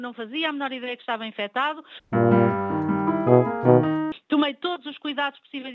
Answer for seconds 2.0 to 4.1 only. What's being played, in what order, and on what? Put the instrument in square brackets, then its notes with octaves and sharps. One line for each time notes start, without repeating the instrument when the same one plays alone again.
[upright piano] G2 [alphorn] A#2
[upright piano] G3
G2
D#3
G3
E4
[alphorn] B2 [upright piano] G#4
[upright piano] A#3
[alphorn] B2 [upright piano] D#3
[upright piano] D#4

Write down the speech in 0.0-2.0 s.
não fazia a menor ideia que estava infectado,